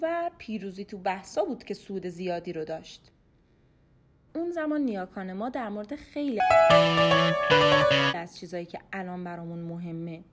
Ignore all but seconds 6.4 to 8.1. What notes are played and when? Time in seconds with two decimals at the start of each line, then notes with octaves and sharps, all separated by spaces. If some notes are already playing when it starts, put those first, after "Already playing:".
Already playing: F#5 G#5
6.50 E5
6.70 E3 D5
6.97 D5
7.11 C#5
7.51 D3 B4
7.61 D5
7.72 C#5
7.81 D5
7.91 C#3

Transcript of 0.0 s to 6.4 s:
ور پیروزی تو بحثا بود که سود زیادی رو داشت. اون زمان نیاکان ما در مورد خیلی